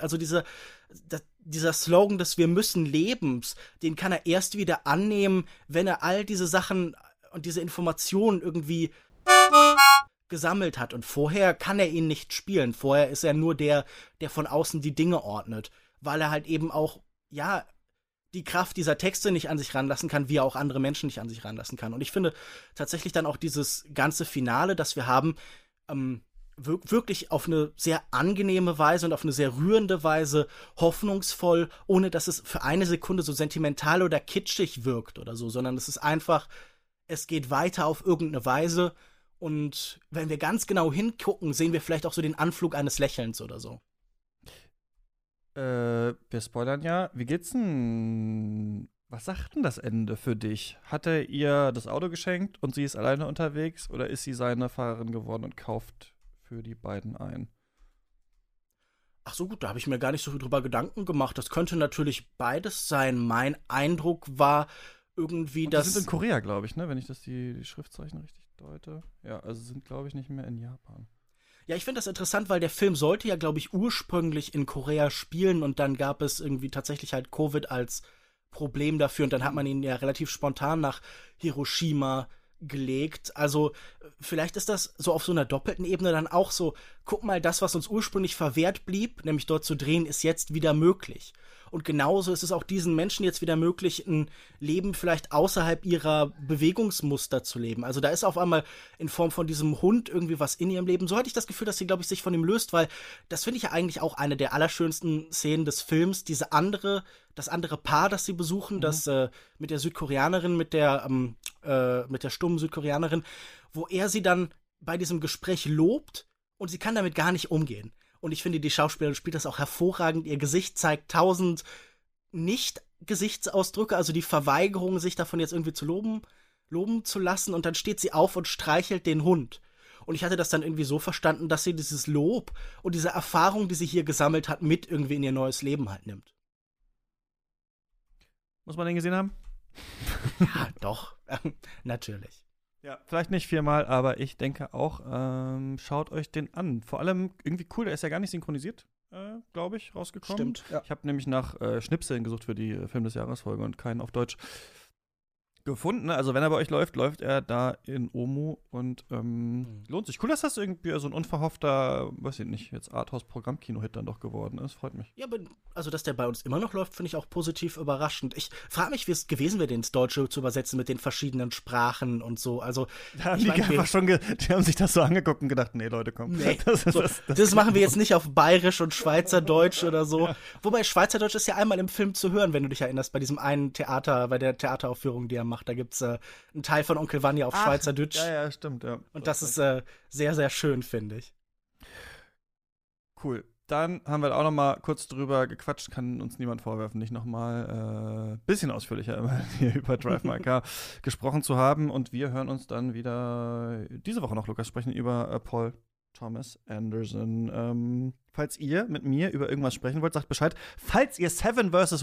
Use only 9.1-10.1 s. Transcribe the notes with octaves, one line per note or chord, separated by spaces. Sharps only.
F#4 D5
D4 D#6
G#5 C#6 F6